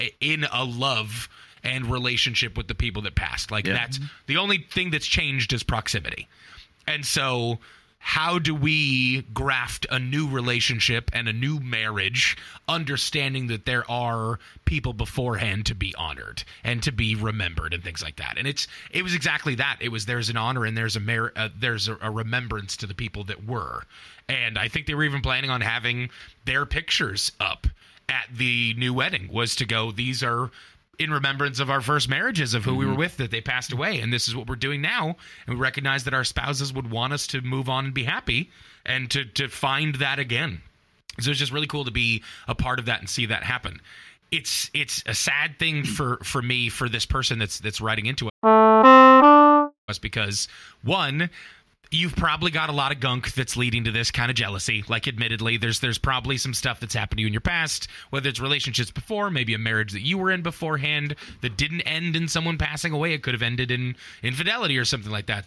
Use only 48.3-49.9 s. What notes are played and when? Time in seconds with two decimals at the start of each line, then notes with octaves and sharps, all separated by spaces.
48.44 A3
48.83 C4
49.22 D4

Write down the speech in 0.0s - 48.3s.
in a love and relationship with the people that passed. Like that's the only thing that's changed is proximity. And so, how do we graft a new relationship and a new marriage, understanding that there are people beforehand to be honored and to be remembered and things like that? And it's it was exactly that. It was there's an honor and there's a mer- uh, there's a, a remembrance to the people that were, and I think they were even planning on having their pictures up at the new wedding was to go. These are in remembrance of our first marriages of who we were mm-hmm. with that they passed away. And this is what we're doing now. And we recognize that our spouses would want us to move on and be happy and to to find that again. So it's just really cool to be a part of that and see that happen. It's it's a sad thing for for me for this person that's that's writing into